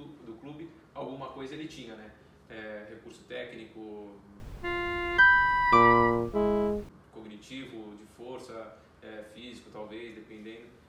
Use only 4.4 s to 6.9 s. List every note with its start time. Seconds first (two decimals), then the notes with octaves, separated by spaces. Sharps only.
4.64 F4
5.18 B5 G6
5.72 A#2 D6
6.34 G#3 E4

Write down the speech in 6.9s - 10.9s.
cognitivo, de força, é, físico talvez, dependendo.